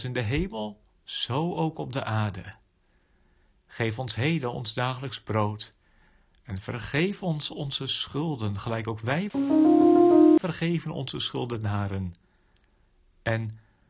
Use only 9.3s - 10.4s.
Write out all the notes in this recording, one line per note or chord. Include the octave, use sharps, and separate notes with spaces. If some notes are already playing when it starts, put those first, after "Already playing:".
C#4
D#4
F4
F4
F4
D#4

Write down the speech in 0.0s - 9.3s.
in de hemel, zo ook op de aarde. Geef ons heden ons dagelijks brood. En vergeef ons onze schulden, gelijk ook wij